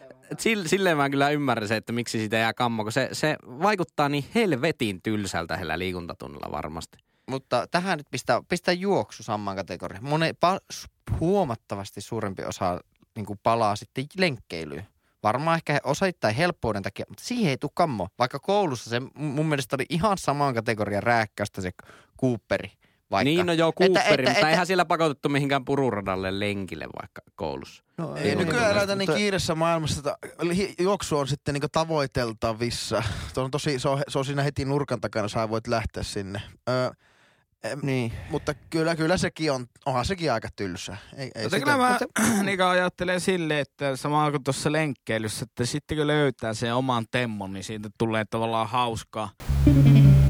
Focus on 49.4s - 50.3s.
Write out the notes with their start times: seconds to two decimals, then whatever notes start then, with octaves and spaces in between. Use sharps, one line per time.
49.49 C#2
49.67 C#3 D4
49.76 C#4
49.86 C#3 A#3
49.95 A3
50.03 C#2 G3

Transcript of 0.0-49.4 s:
et sill- silleen mä kyllä ymmärrän se, että miksi siitä jää kammo, kun se, se vaikuttaa niin helvetin tylsältä heillä liikuntatunnilla varmasti. Mutta tähän nyt pistää, pistää juoksu samaan kategoriaan. Moni, pa, huomattavasti suurempi osa niin kuin palaa sitten lenkkeilyyn. Varmaan ehkä osittain helppouden takia, mutta siihen ei tule kammo. Vaikka koulussa se mun mielestä oli ihan samaan kategorian rääkkäystä se Cooperi. Vaikka. Niin, no joo, Cooperi, Että- että- mutta että- eihän siellä pakotettu mihinkään pururadalle lenkille vaikka koulussa. No, Ei Joo, nykyään elätä niin Mutta- kiireessä maailmassa, että juoksu on sitten niin tavoiteltavissa. Tuo on tosi, se on, se on siinä heti nurkan takana, sä voit lähteä sinne. Niin. Mutta kyllä, kyllä sekin on, onhan sekin aika tylsä. Ei, ei Mutta sitä- kyllä mä niin ajattelen silleen, että sama kuin tuossa lenkkeilyssä, että sitten kun löytää sen oman temmon, niin siitä tulee tavallaan hauskaa.